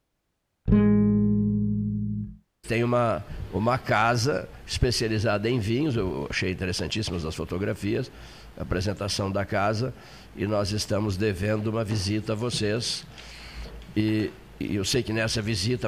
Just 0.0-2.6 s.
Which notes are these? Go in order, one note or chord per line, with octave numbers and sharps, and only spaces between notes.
A1 G#3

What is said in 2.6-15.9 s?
têm uma, uma casa especializada em vinhos, eu achei interessantíssimas as fotografias, a apresentação da casa, e nós estamos devendo uma visita a vocês. E, e eu sei que nessa visita,